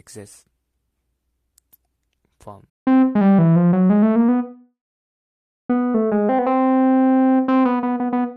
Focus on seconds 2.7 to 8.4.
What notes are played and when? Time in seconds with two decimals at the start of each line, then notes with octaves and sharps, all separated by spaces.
2.87 C4
3.15 G#3
3.21 G3
3.38 E3
3.56 F3
3.73 F#3
3.90 G#3
4.03 A3
4.16 A#3
4.28 B3
5.69 B3
5.94 A3
6.12 G#3
6.29 C4
6.39 B3
6.46 C4
7.48 C4
7.65 B3
7.83 B3
8.00 B3
8.13 B3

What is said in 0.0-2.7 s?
exists from